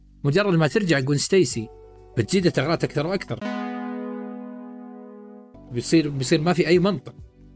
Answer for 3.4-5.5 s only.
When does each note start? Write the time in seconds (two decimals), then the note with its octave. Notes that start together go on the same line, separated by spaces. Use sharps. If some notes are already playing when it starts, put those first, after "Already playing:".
3.41 G#3 B3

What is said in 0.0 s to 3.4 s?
مجرد ما ترجع جوين ستيسي بتزيد الثغرات أكثر وأكثر.